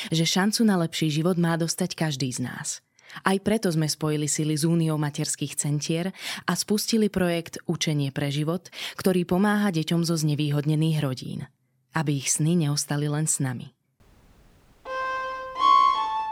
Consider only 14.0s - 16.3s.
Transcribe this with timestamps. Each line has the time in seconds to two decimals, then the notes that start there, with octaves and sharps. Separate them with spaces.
14.87 C5
15.57 C6 C#6
15.98 A5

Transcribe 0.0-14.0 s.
že šancu na lepší život má dostať každý z nás– aj preto sme spojili sily z Úniou materských centier a spustili projekt Učenie pre život, ktorý pomáha deťom zo znevýhodnených rodín, aby ich sny neostali len s nami.